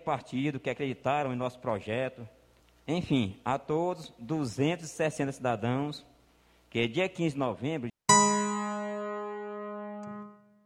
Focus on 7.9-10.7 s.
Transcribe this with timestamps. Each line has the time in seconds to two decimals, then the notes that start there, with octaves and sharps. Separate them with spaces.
8.09 G#3 B5